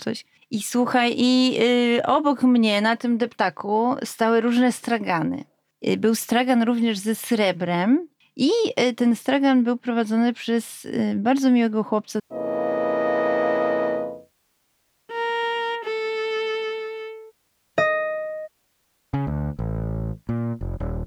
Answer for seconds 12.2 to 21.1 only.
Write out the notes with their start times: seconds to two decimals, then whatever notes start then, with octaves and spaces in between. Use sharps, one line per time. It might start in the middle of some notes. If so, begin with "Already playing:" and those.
12.32 F2 C#3 A#3 E4 B4 D#5
15.12 A#4
15.85 A4
17.78 D#5
19.14 C#3
19.27 D2
19.59 A1
20.29 A#2
20.61 F1
20.80 D#1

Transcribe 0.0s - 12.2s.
coś. I słuchaj, i y, obok mnie na tym deptaku stały różne stragany. Był stragan również ze srebrem i y, ten stragan był prowadzony przez y, bardzo miłego chłopca